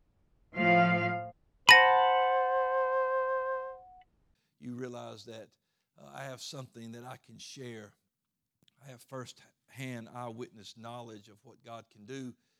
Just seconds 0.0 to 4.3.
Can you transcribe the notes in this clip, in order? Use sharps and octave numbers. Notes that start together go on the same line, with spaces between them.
A2 F3 F5
C5 F#5 A5 B5 A#6 D#7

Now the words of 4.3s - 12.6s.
you realize that uh, I have something that I can share. I have first hand eyewitness knowledge of what God can do.